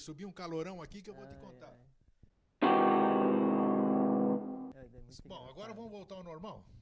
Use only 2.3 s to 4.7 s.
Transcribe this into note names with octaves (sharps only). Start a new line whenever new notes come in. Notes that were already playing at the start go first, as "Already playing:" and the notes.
C3 D#3 E3 G#3 F#4 G4